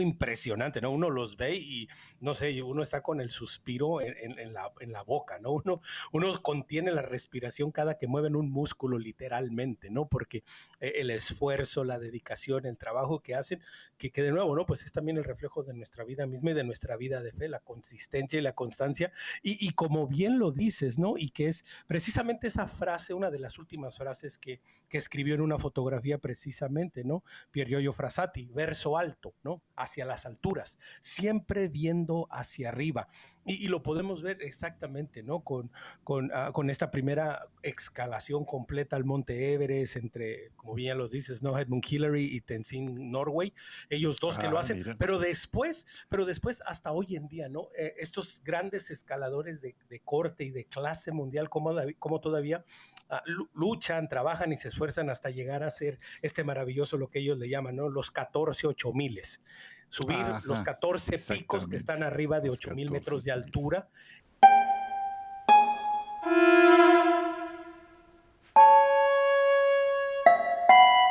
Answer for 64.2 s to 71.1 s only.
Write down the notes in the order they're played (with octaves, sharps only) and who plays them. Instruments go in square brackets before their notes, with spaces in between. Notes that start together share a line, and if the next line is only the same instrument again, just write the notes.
[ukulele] G5
G#5
[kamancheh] E4 F4
[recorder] C#5 [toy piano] A5
[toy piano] F5
[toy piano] F#5 [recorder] B5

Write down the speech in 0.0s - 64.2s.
impresionante, ¿no? Uno los ve y, no sé, uno está con el suspiro en, en, la, en la boca, ¿no? Uno, uno contiene la respiración cada que mueven un músculo literalmente, ¿no? Porque eh, el esfuerzo, la dedicación, el trabajo que hacen, que, de nuevo, ¿no? Pues es también el reflejo de nuestra vida misma y de nuestra vida de fe, la consistencia y la constancia. Y, como bien lo dices, ¿no? Y que es precisamente esa frase, una de las últimas frases que, que escribió en una fotografía precisamente, ¿no? Piergiorgio Frassati, verso alto, ¿no? Hacia las alturas, siempre viendo hacia arriba. Y, lo podemos ver exactamente, ¿no? Con, con, ah, con esta primera escalación completa al Monte Everest entre, como bien lo dices, ¿no? Edmund Hillary y Tenzin Norway, ellos dos que lo ah, hacen, pero después, pero después hasta hoy en día, ¿no? Eh, estos grandes escaladores de, corte y de clase mundial, como, como todavía ah, luchan, trabajan y se esfuerzan hasta llegar a ser este maravilloso, lo que ellos le llaman, ¿no? Los 14 ocho miles subir los 14 picos que están arriba de 8000 metros de altura.